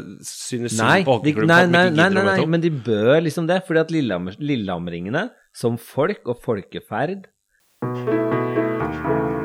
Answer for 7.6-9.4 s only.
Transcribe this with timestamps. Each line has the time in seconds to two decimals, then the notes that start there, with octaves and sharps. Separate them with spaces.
7.82 B2
8.07 A3 E4
8.32 B2
8.56 A3 E4
8.80 D#2
9.05 C#3 E3 A3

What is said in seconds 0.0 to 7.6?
synes Nei, på de, nei, nei, nei, nei, nei, men de bør liksom det, fordi at Lillehamringene, som folk og folkeferd,